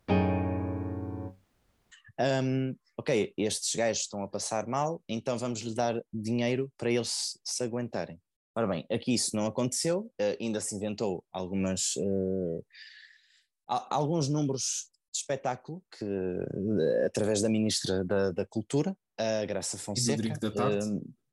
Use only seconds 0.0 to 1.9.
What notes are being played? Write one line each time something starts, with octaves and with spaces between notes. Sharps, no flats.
F#2 A2 D#4 G#4 G5